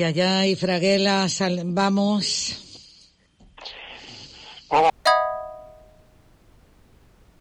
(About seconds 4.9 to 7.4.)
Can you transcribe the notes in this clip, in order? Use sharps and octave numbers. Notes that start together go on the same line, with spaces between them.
D#5 E5 F#5 B5 D#6 G#6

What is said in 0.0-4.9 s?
ay, ay, Fraguela, vamos. Vamos